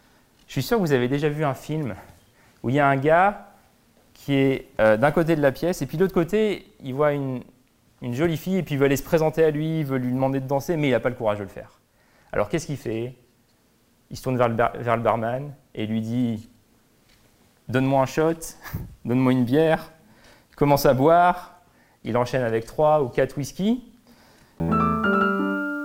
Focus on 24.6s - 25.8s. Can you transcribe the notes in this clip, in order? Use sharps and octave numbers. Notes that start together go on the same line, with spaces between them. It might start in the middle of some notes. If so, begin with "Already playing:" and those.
Already playing: E2
A3 E6
D6
G3 F6
E6
F6
D4